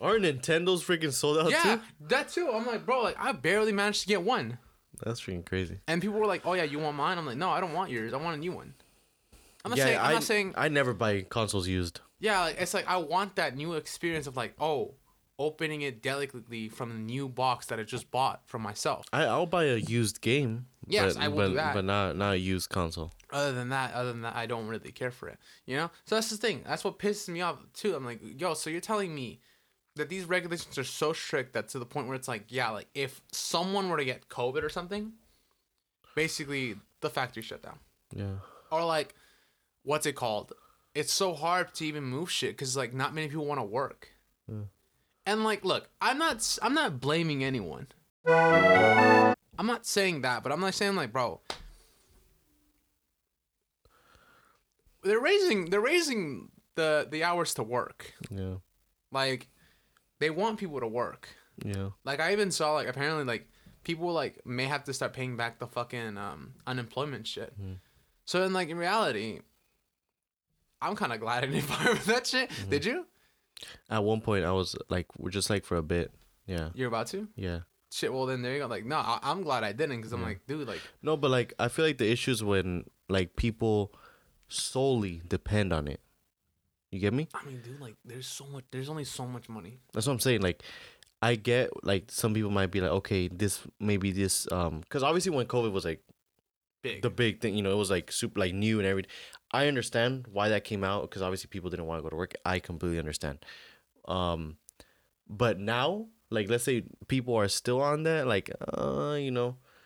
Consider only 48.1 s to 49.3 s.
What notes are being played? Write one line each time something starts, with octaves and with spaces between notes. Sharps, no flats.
E3 B4
F#2 E5
A2 F#5
B3 A5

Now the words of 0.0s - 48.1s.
are Nintendo's freaking sold out yeah, too? that too. I'm like, bro, like I barely managed to get one. That's freaking crazy. And people were like, "Oh yeah, you want mine?" I'm like, "No, I don't want yours. I want a new one." I'm not yeah, saying. I'm I, not saying. I never buy consoles used. Yeah, like, it's like I want that new experience of like, oh, opening it delicately from the new box that I just bought from myself. I, I'll buy a used game. Yes, but, I will but, do that. But not not a used console. Other than that, other than that, I don't really care for it. You know. So that's the thing. That's what pisses me off too. I'm like, yo, so you're telling me that these regulations are so strict that to the point where it's like, yeah, like if someone were to get COVID or something, basically the factory shut down. Yeah. or like what's it called it's so hard to even move shit because like not many people want to work and like look i'm not i'm not blaming anyone